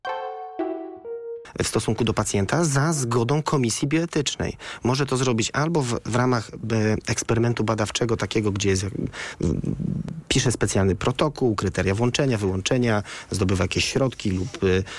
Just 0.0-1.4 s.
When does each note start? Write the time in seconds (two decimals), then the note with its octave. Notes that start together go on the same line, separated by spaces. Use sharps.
0.05 A4 C5 F#5 G5 C#6
0.59 E4 F#4 G4
1.05 A#4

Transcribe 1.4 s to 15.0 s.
w stosunku do pacjenta za zgodą komisji bioetycznej. Może to zrobić albo w, w ramach e, eksperymentu badawczego, takiego, gdzie jest, pisze specjalny protokół, kryteria włączenia, wyłączenia, zdobywa jakieś środki lub y,